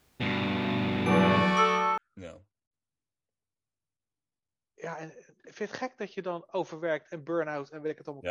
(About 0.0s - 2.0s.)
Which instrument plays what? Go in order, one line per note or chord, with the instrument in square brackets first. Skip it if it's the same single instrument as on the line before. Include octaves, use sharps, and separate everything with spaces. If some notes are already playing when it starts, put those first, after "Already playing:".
[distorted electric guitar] G2 B2
[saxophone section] E2 [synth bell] F#3 D7 [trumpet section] A3 F#4 D5
[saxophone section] A4 [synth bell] D#6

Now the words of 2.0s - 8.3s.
ja. Ja, en ik vind het gek dat je dan overwerkt en burn-out en weet ik het allemaal